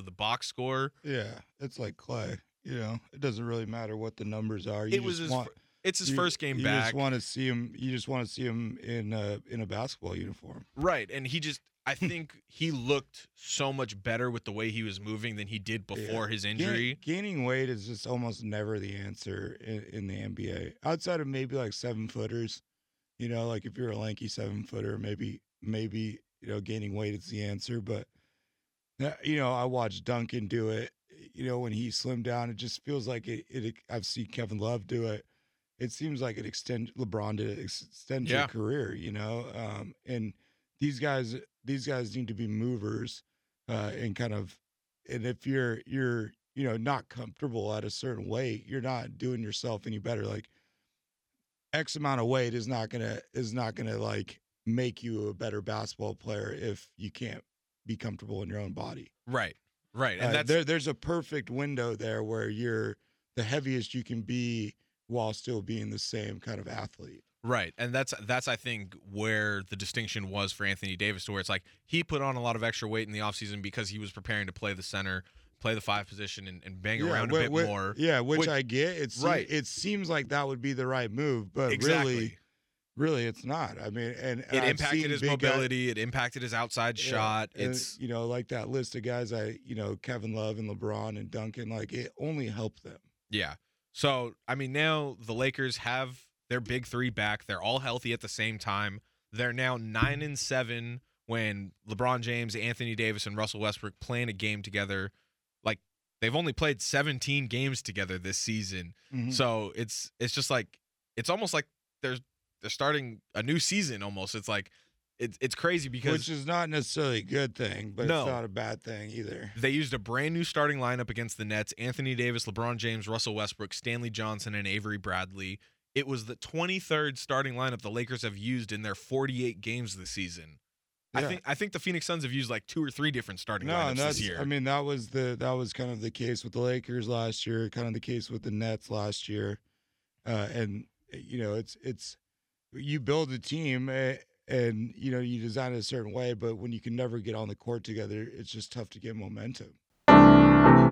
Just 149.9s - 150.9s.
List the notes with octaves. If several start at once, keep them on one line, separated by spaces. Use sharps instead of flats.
C2 C3 E3 A3 D4
C3 E3 A3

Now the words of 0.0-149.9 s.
of the box score, Yeah, it's like Klay. You know, it doesn't really matter what the numbers are. You it was just his want, it's his you- first game you back. just want to see him. You just want to see him in a in a basketball uniform. Right. And he just I think he looked so much better with the way he was moving than he did before his Gain- injury. gaining weight is just almost never the answer in, in the NBA. Outside of maybe like seven footers, you know, like if you're a lanky seven footer, maybe maybe you know gaining weight is the answer. But you know, I watched Duncan do it. You know, when he slimmed down, it just feels like it. it I've seen Kevin Love do it. It seems like it extend LeBron did it extend Yeah. your career. You know, um, and these guys these guys need to be movers uh, and kind of and if you're you're you know not comfortable at a certain weight you're not doing yourself any better like x amount of weight is not gonna is not gonna like make you a better basketball player if you can't be comfortable in your own body Right. Right. And Uh, that's there, there's a perfect window there where you're the heaviest you can be while still being the same kind of athlete Right. And that's that's I think where the distinction was for Anthony Davis to where it's like he put on a lot of extra weight in the offseason because he was preparing to play the center, play the five position and, and bang around a bit more. yeah which, which- i get it's Right. it seems like that would be the right move but exactly. really really it's not i mean and it I've impacted his guy- mobility, it impacted his outside Yeah, shot. It's you know like that list of guys i you know kevin love and lebron and duncan like it only helped them Yeah. So, I mean, now the Lakers have their big three back. They're all healthy at the same time. They're now nine and seven when LeBron James, Anthony Davis, and Russell Westbrook playing a game together. Like they've only played 17 games together this season. Mhm. So it's it's just like it's almost like they're they're starting a new season almost. It's like it's it's crazy because which is not necessarily a good thing but No. it's not a bad thing either They used a brand new starting lineup against the Nets Anthony Davis, LeBron James, Russell Westbrook, Stanley Johnson, and Avery Bradley. It was the 23rd starting lineup the Lakers have used in their 48 games this season. I think I think the Phoenix Suns have used like two or three different starting no lineups this year. i mean that was the that was kind of the case with the lakers last year kind of the case with the nets last year uh and you know it's it's you build a team eh, and you know you design it a certain way but when you can never get on the court together it's just tough to get momentum